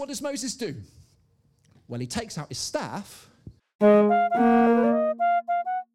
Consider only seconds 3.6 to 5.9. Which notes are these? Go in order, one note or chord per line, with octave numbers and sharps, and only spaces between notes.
G#3 D#5
F5
F5
A#3 F#5
A#4
B4
D5
D#5
F5
F5
F#5